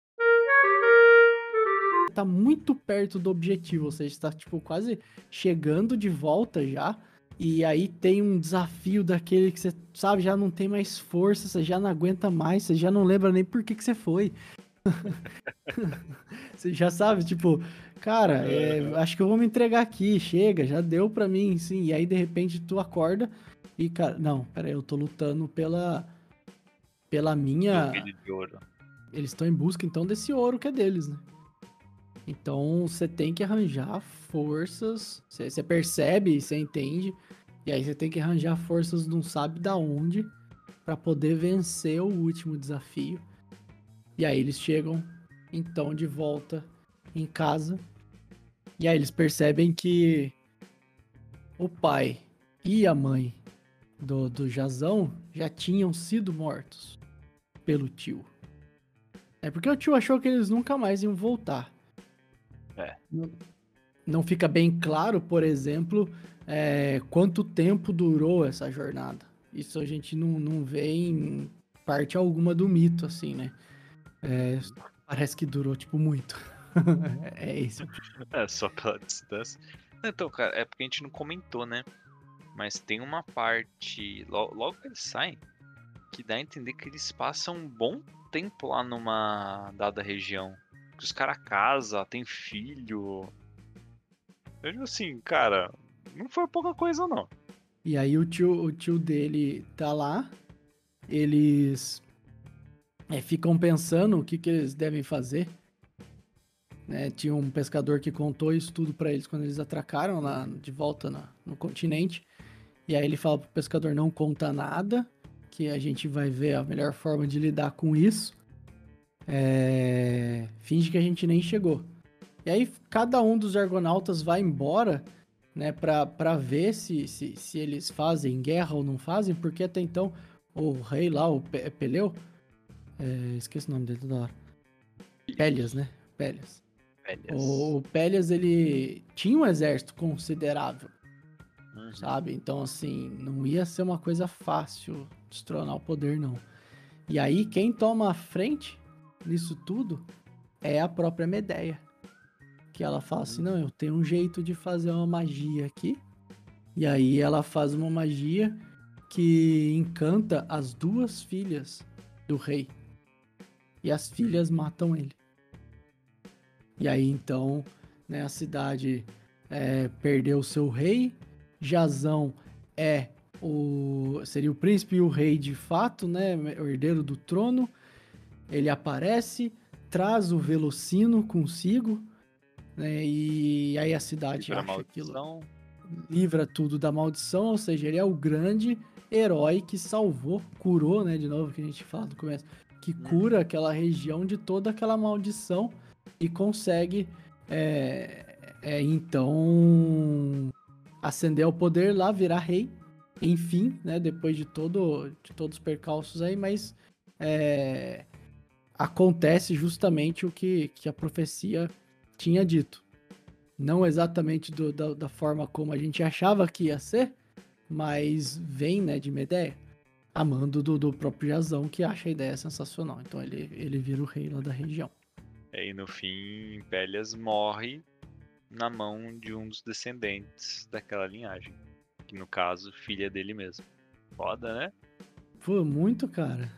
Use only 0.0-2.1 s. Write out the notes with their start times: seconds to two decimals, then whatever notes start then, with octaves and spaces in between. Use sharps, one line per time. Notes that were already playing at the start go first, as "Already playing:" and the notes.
0.20 A#4
0.47 C#5
0.64 G4
0.82 A#4
1.53 A4
1.66 G4
1.79 G4
1.92 F4